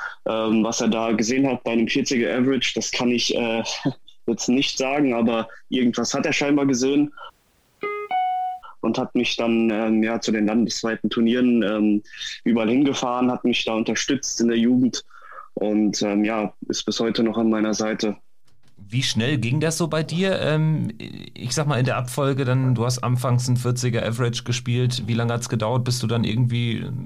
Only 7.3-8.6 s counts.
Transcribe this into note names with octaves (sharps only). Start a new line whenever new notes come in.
G#4
F#5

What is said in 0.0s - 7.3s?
Ähm, was er da gesehen hat bei einem 40er Average, das kann ich äh, jetzt nicht sagen, aber irgendwas hat er scheinbar gesehen